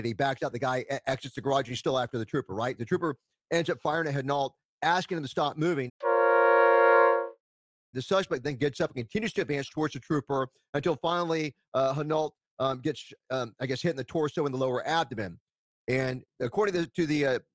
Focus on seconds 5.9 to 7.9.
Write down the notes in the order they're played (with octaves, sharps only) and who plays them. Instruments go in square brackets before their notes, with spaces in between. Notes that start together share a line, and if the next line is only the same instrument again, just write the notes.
[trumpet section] F4 A#4 C5 C#5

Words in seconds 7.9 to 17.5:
The suspect then gets up and continues to advance towards the trooper until finally uh, Hinault um, gets, um, I guess, hit in the torso and the lower abdomen. And according to, to the uh,